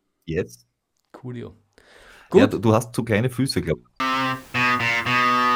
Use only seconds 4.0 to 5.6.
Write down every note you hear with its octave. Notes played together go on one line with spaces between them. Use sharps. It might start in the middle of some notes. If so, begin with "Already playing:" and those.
Already playing: C3
B2
A#2
B2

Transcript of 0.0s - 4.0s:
Jetzt. Coolio. Gut, Ja, du, du hast zu kleine Füße, glaube